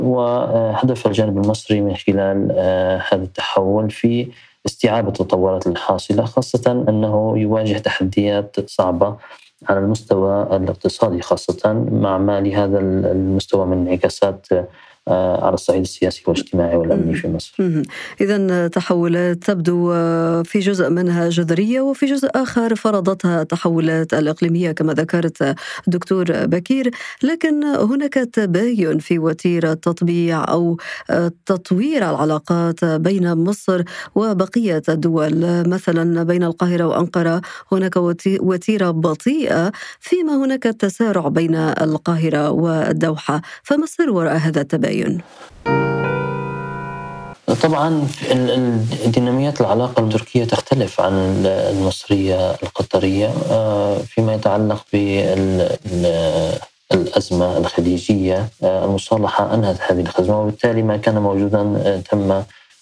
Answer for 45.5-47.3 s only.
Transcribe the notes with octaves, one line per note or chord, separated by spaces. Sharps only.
C#3 E3 G3 A#4
A#4
B4